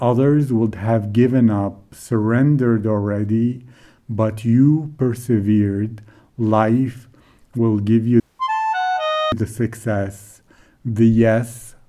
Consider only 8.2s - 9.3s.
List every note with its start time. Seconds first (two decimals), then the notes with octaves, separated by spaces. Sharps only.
8.41 C6
8.48 A5
8.74 F#5
8.98 D#5